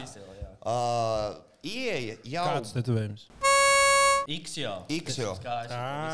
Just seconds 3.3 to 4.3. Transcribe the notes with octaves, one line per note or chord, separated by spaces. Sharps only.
C#5